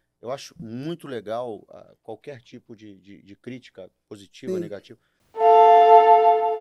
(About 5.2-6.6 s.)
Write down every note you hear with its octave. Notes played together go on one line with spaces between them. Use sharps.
A4 F5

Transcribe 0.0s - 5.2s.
Eu acho muito legal ah, qualquer tipo de, de, de crítica, positiva, Sim. negativa.